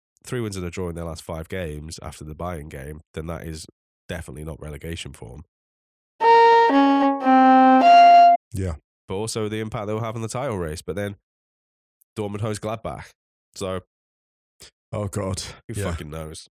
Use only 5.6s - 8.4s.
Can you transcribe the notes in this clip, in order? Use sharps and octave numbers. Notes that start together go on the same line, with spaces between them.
A#4
C#4
C4
F5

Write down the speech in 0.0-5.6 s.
three wins and a draw in their last five games after the Bayern game. Then that is definitely not relegation form.